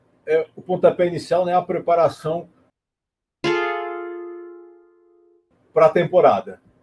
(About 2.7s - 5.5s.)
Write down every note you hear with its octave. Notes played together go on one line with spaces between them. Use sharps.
F4 G#4 A4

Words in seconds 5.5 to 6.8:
para a temporada.